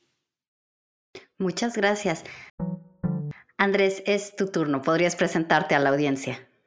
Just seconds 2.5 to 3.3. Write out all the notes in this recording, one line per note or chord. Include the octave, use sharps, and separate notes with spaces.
E3 F#3
D3 F3 G3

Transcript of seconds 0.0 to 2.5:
Muchas gracias.